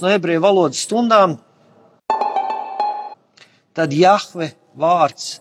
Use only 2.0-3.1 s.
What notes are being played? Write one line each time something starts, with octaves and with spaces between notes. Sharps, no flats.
A5
G#5
G5
A5
G#5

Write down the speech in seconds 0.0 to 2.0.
no ebreju valodas stundām,